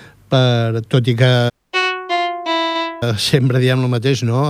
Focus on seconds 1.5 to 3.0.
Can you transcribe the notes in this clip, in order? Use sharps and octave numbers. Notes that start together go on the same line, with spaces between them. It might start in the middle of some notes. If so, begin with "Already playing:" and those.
F#4
F4
E4